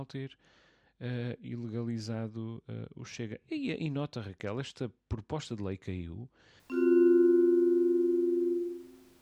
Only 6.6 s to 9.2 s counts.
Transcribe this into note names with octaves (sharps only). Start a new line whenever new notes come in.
C4 F4 F#4